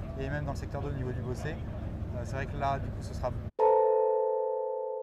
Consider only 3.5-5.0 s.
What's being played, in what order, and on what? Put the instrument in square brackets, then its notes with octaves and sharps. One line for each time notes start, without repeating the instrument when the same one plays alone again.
[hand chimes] A4 B4 C5 E5 A5 A#5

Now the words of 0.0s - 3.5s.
et même dans le secteur 2 au niveau du bossé. Euh, c'est vrai que là du coup ce sera